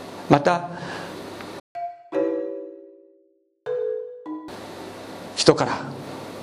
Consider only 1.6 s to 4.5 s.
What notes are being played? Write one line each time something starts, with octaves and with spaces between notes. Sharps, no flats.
F5
D#4 E4 G4 B4 C#5
A4 B4
D#4